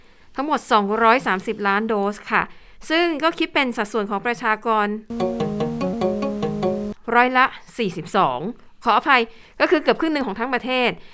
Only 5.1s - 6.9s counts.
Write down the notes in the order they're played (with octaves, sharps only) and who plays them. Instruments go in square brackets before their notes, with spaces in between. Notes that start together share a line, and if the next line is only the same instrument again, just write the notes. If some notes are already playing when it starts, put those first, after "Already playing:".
Already playing: [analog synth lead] A#3
[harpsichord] F#3
[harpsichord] D#3 [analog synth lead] G#3
[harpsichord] D#3 [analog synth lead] A#3
[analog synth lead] F#3 [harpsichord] C#4
[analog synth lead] A#3
[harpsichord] F#3 [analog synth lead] G#3
[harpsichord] C#4
D#3
F#3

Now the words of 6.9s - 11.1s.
ร้อยละ 42 ขออภัย ก็คือเกือบครึ่งหนึ่งของทั้งประเทศ